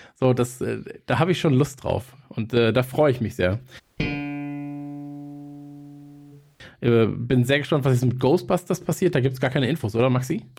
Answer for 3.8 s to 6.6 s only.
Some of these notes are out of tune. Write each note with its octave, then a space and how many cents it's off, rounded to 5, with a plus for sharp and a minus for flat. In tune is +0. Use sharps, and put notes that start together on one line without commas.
D3 -35